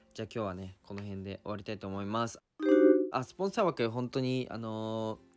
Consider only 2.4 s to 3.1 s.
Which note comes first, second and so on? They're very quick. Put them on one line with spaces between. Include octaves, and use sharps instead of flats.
D#4 G4 C5 D4 F#4